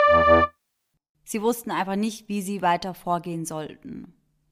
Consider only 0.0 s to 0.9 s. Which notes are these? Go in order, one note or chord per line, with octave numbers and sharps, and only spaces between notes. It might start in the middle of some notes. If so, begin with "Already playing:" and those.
Already playing: D5
E2
E2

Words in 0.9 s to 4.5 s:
Sie wussten einfach nicht, wie sie weiter vorgehen sollten.